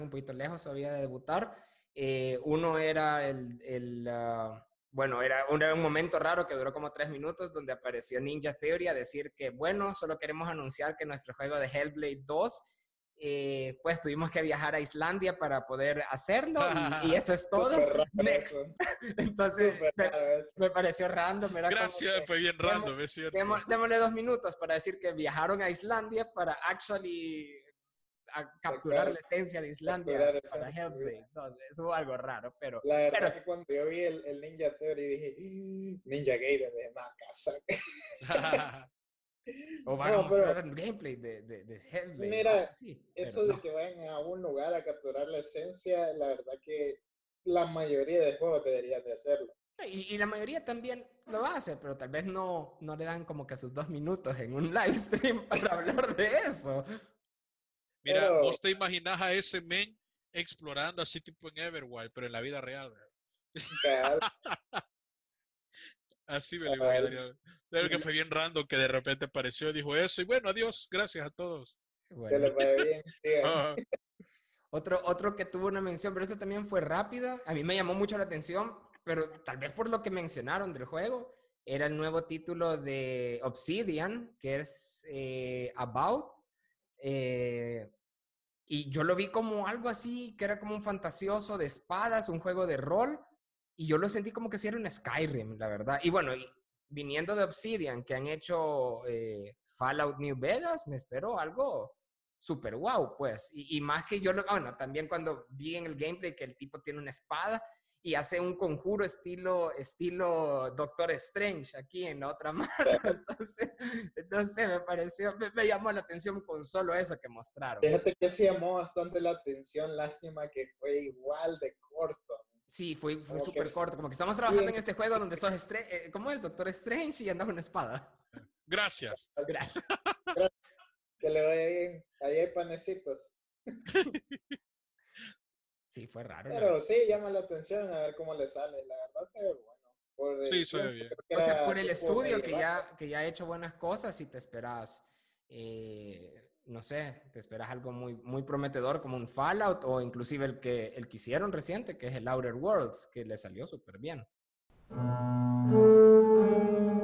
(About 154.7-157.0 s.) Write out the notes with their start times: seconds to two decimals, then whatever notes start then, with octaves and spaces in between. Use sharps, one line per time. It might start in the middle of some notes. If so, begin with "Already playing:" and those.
154.91 B2
155.67 A3
156.35 G#3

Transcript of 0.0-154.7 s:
un poquito lejos todavía de debutar. Eh, uno era el, ah, bueno, era un, un, momento raro que duró como tres minutos, donde apareció Ninja Theory a decir que, bueno, solo queremos anunciar que nuestro juego de Hellblade 2 eh, pues tuvimos que viajar a Islandia para poder hacerlo y, eso es todo. Next. Entonces me, pareció random. Gracias, fue bien random, es cierto. démosle dos minutos para decir que viajaron a Islandia para actually capturar la esencia de Islandia para Hellblade. Entonces, eso fue algo raro, pero... La verdad que cuando yo vi el, Ninja Theory dije. Ninja Gaiden de casa. O van a mostrar un gameplay de, de, de Hellblade. Mira, eso de que vayan a un lugar a capturar la esencia, la verdad que la mayoría de juegos deberían de hacerlo. Y, la mayoría también lo va a hacer, pero tal vez no, no le dan como que sus dos minutos en un live stream para hablar de eso. Mira, vos te imaginas a ese men explorando así tipo en Everwild, pero en la vida real. Así me lo imaginaría. Creo que fue bien random que de repente apareció y dijo eso. Y bueno, adiós, gracias a todos. Bueno. bien, otro, otro que tuvo una mención, pero eso también fue rápida. A mí me llamó mucho la atención, pero tal vez por lo que mencionaron del juego, era el nuevo título de Obsidian, que es eh, About. Eh, y yo lo vi como algo así, que era como un fantasioso de espadas, un juego de rol y yo lo sentí como que si era un Skyrim, la verdad. Y bueno, viniendo de Obsidian, que han hecho eh, Fallout New Vegas, me espero algo súper wow, pues. Y, más que yo, lo, bueno, también cuando vi en el gameplay que el tipo tiene una espada y hace un conjuro estilo, estilo Doctor Strange aquí en la otra mano. Entonces, no sé, me pareció, me, me, llamó la atención con solo eso que mostraron. Fíjate que se llamó bastante la atención, lástima que fue igual de corto. Sí, fue, fue súper corto. Como que estamos trabajando en este juego donde sos Strange. Eh, ¿Cómo es? Doctor Strange y andas con una espada. Gracias. Gracias. Que le vaya bien. Ahí hay panecitos. Sí, fue raro. Pero sí, llama la atención a ver cómo le sale. La verdad se ve bueno. Por sí, se ve bien. O sea, por el estudio que ya, que ya ha hecho buenas cosas y te esperas. Eh, no sé, te esperas algo muy, muy prometedor como un Fallout o inclusive el que, el que hicieron reciente, que es el Outer Worlds, que le salió súper bien.